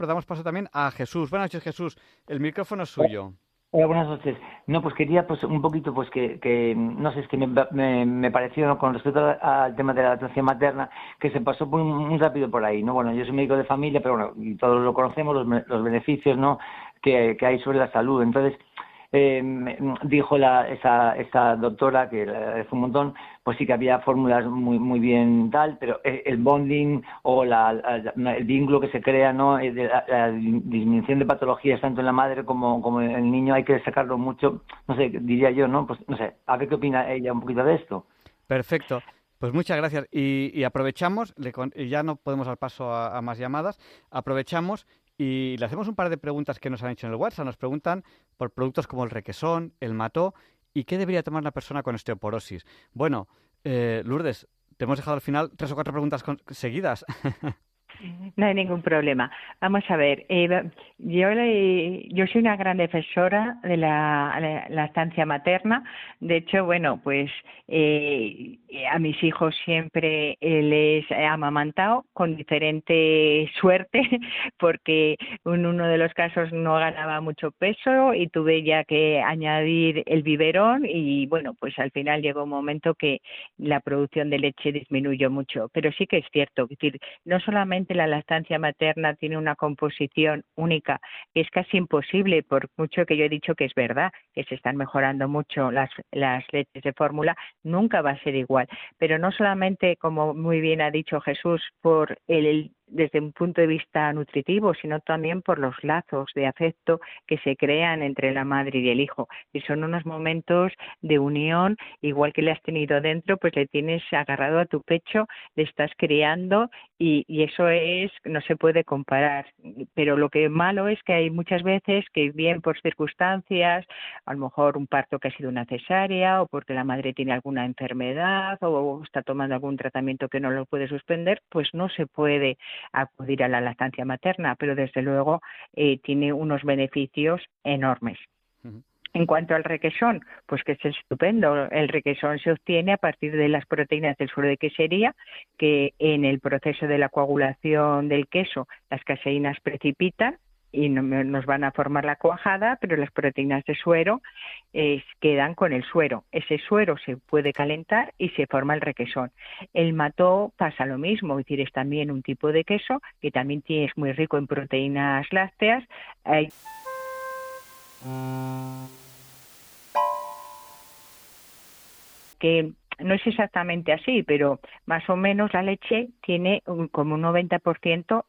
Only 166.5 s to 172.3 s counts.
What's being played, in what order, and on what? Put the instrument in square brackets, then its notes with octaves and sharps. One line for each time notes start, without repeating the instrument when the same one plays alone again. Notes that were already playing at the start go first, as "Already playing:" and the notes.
[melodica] A5
C5
[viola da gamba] C3
[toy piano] D5 F5 A5 B5 C6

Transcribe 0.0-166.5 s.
pero damos paso también a Jesús. Buenas noches, Jesús. El micrófono es suyo. Hola, buenas noches. No, pues quería pues un poquito, pues que, que no sé, es que me, me, pareció con respecto al tema de la lactancia materna, que se pasó muy, rápido por ahí, ¿no? Bueno, yo soy médico de familia, pero bueno, y todos lo conocemos, los, los beneficios, ¿no? Que, que hay sobre la salud. Entonces, eh, dijo la, esa, esa doctora, que es un montón, pues sí que había fórmulas muy, muy bien tal, pero el bonding o la, el vínculo que se crea, ¿no? Eh, la, disminución de patologías tanto en la madre como, como en el niño hay que sacarlo mucho, no sé, diría yo, ¿no? Pues no sé, a ver qué opina ella un poquito de esto. Perfecto. Pues muchas gracias. Y, aprovechamos, ya no podemos dar paso a, más llamadas, aprovechamos y le hacemos un par de preguntas que nos han hecho en el WhatsApp. Nos preguntan por productos como el requesón, el mató y qué debería tomar una persona con osteoporosis. Bueno, eh, Lourdes, te hemos dejado al final tres o cuatro preguntas seguidas. No hay ningún problema. Vamos a ver, eh, yo, yo soy una gran defensora de la, la, estancia materna. De hecho, bueno, pues eh, a mis hijos siempre les he amamantado con diferente suerte, porque en uno de los casos no ganaba mucho peso y tuve ya que añadir el biberón y bueno, pues al final llegó un momento que la producción de leche disminuyó mucho. Pero sí que es cierto, es decir, no solamente la lactancia materna tiene una composición única, es casi imposible, por mucho que yo he dicho que es verdad, que se están mejorando mucho las, las leches de fórmula, nunca va a ser igual. Pero no solamente, como muy bien ha dicho Jesús, por el desde un punto de vista nutritivo, sino también por los lazos de afecto que se crean entre la madre y el hijo. Y son unos momentos de unión, igual que le has tenido dentro, pues le tienes agarrado a tu pecho, le estás criando y, y eso es, no se puede comparar. Pero lo que malo es que hay muchas veces que bien por circunstancias, a lo mejor un parto que ha sido una cesárea o porque la madre tiene alguna enfermedad o está tomando algún tratamiento que no lo puede suspender, pues no se puede acudir a la lactancia materna, pero desde luego eh, tiene unos beneficios enormes. En cuanto al requesón, pues que es estupendo. El requesón se obtiene a partir de las proteínas del suero de quesería, que en el proceso de la coagulación del queso las caseínas precipitan y nos van a formar la cuajada, pero las proteínas de suero quedan con el suero. Ese suero se puede calentar y se forma el requesón. El mató pasa lo mismo, es decir, es también un tipo de queso que también es muy rico en proteínas lácteas. Hay